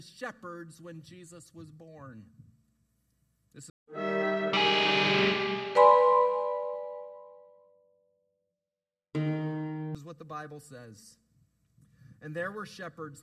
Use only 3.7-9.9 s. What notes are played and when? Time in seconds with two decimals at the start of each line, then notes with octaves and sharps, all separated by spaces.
3.94 D#3 G3 E5
4.53 G3 D#4 G4 G#4
5.75 B4 D5 G#5 B5 C6
9.15 D#3